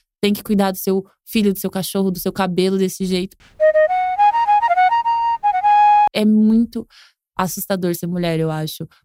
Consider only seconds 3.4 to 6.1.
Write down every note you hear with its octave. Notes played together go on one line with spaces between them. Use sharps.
D#5
D#5
F#5
G#5
A#5
G#5
A#5
F5
F#5
A#5
A#5
G#5
F#5
G#5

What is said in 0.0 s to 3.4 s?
tem que cuidar do seu filho, do seu cachorro, do seu cabelo desse jeito.